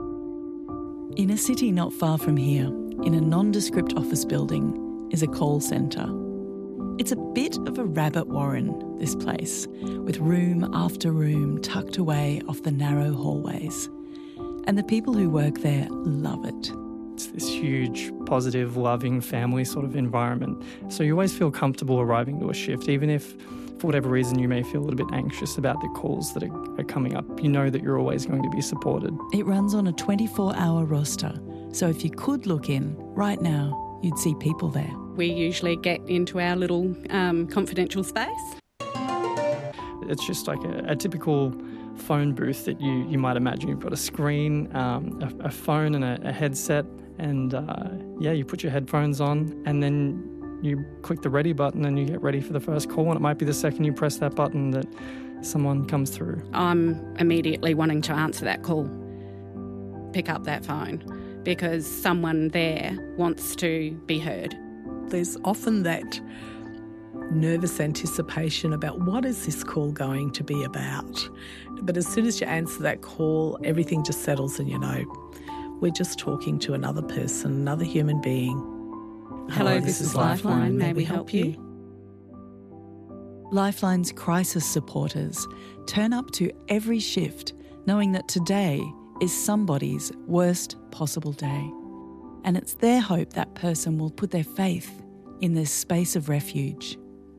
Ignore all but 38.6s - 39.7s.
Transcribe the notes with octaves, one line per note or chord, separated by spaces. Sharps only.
C#5
C4
F4
A#4
D4
C#3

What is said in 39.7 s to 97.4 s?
It's just like a, a typical phone booth that you, you might imagine. You've got a screen, um, a, a, phone, and a, a headset. And uh, yeah, you put your headphones on, and then you click the ready button and you get ready for the first call. And it might be the second you press that button that someone comes through. I'm immediately wanting to answer that call, pick up that phone, because someone there wants to be heard. There's often that nervous anticipation about what is this call going to be about. But as soon as you answer that call, everything just settles and you know, we're just talking to another person, another human being. Hello, Hello this, is Lifeline. Lifeline. May we help you? Lifeline's crisis supporters turn up to every shift knowing that today is somebody's worst possible day. And it's their hope that person will put their faith in this space of refuge.